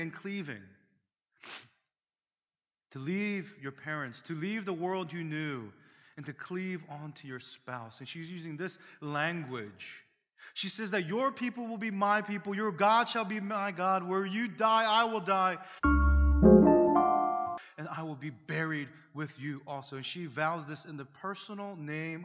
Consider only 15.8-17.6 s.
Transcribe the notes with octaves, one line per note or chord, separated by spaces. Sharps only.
C#2 D4 C#6 F6
F3 G#3 A3 F#4 G#4 C5
D4 F4 D#5 A5
F5 F#5 C6 D6